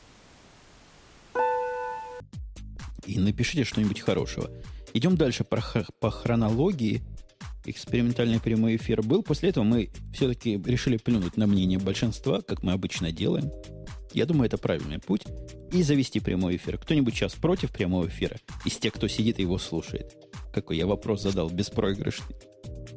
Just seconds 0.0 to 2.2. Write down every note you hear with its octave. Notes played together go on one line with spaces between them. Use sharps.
B4 A5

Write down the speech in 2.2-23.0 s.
И напишите что-нибудь хорошего. Идем дальше по, по хронологии. Экспериментальный прямой эфир был. После этого мы все-таки решили плюнуть на мнение большинства, как мы обычно делаем. Я думаю, это правильный путь. И завести прямой эфир. Кто-нибудь сейчас против прямого эфира? Из тех, кто сидит и его слушает. Какой я вопрос задал, беспроигрышный.